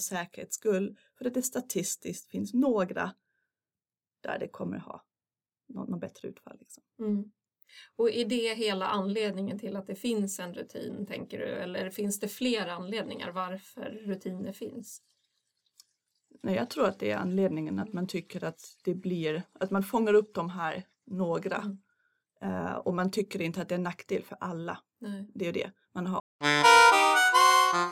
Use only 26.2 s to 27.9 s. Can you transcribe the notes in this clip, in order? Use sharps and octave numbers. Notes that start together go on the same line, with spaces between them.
D3
A#4 B4 F5
D#4 G4
F#5
F#4 C5 C6
F3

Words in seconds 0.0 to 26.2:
säkerhets skull. För att det statistiskt finns några där det kommer ha något, bättre utfall. Liksom. Mm. Och är det hela anledningen till att det finns en rutin, tänker du? Eller finns det fler anledningar varför rutiner finns? Nej, jag tror att det är anledningen att man tycker att det blir, att man fångar upp de här några. Mm. Eh, och man tycker inte att det är en nackdel för alla. Nej. Det är det. Man har